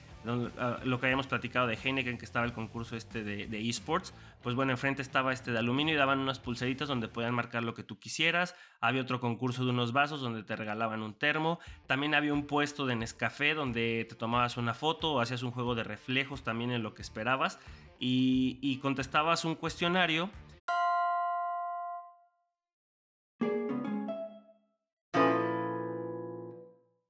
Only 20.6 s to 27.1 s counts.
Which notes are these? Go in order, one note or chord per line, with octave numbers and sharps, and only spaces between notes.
F5 C6 F6
A#3 G#4 D5
C#2 B3 C#4
G#3 C#4
E5
A#2 F3 C#4 E4 A4 B4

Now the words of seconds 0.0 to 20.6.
lo que habíamos platicado de Heineken, que estaba el concurso este de, esports, pues bueno, enfrente estaba este de aluminio y daban unas pulseritas donde podían marcar lo que tú quisieras. Había otro concurso de unos vasos donde te regalaban un termo. También había un puesto de Nescafé donde te tomabas una foto o hacías un juego de reflejos también en lo que esperabas y, y contestabas un cuestionario